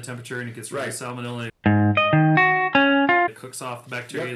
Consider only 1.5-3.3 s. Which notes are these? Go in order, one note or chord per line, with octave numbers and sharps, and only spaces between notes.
G#2
D#5
D#3
F#4
C#4
F4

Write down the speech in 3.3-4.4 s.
It cooks off the bacteria, Yep.